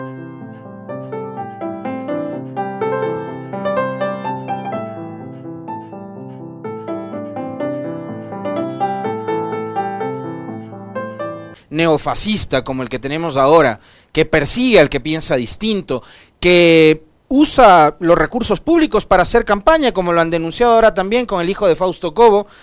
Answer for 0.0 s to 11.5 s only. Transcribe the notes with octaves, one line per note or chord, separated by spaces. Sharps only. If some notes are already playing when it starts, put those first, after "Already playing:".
Already playing: C3 C5
E3
A2
G3
C3 D5
G3 A4
A2 G4
G3 E4
A2 C4
E3 D4
C3
G3 G4
C3 A4
C5
E3 A4
C3
G3
D5
C3 C5
G3 D5
C3 A5
G3 G5
G5
A2 E5
E3
C3
E3
A2 A5
G3
C3
E3
A2 A4
G3 E4
A2 D4
E3 C4
C3 D4
E3
A2
G3
D4
C3 E4
G3 G4
A2 A4
E3 A4
A2 A4
G3 G4
C3 A4
E3
A2
G3
A2 C5
E3 D5